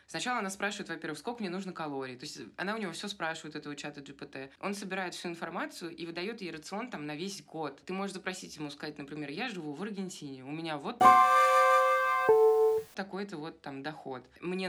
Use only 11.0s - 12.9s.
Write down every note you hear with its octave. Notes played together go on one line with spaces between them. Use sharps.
C5 F#5 C6 D6
A4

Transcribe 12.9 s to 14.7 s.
такой-то вот там доход. Мне